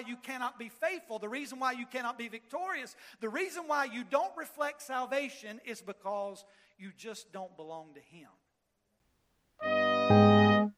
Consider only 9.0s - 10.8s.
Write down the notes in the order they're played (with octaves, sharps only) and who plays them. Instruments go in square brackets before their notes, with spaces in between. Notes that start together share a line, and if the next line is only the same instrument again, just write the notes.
[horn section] G2 B3 D#5
[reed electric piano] G#2 G#4 G5 [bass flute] G#3